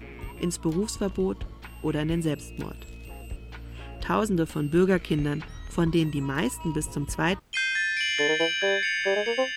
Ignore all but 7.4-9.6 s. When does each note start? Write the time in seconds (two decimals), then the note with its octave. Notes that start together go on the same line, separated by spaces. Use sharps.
7.53 G6 C7 D#7 G7
7.75 A6
7.97 D7 F#7
8.18 D3 A6
8.28 D#3
8.40 E3 D7 F#7
8.62 G3 G#6
8.83 C#7 F7
9.04 G3 G#6
9.16 G#3
9.26 A#3 C#7 F7
9.38 C4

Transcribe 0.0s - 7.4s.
ins Berufsverbot oder in den Selbstmord. Tausende von Bürgerkindern, von denen die meisten bis zum 2.